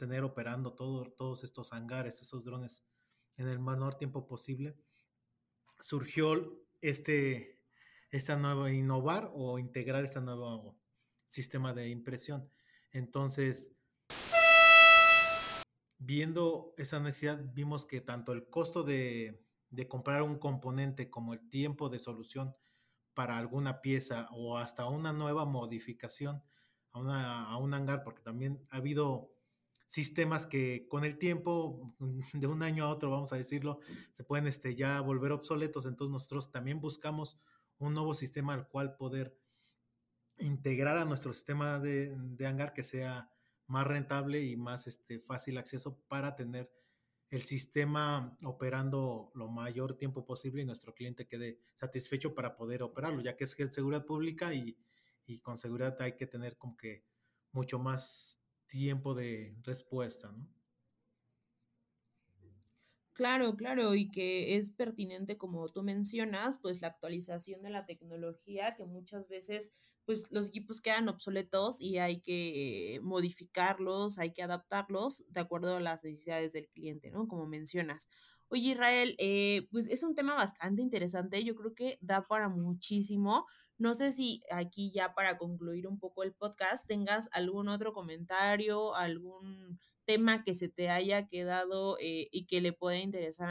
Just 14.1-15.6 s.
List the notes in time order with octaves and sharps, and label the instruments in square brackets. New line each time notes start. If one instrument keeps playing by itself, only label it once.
[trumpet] E5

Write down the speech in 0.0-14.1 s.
tener operando todos estos hangares, esos drones en el menor tiempo posible. Surgió este, esta nueva innovar o integrar este nuevo sistema de impresión. Entonces,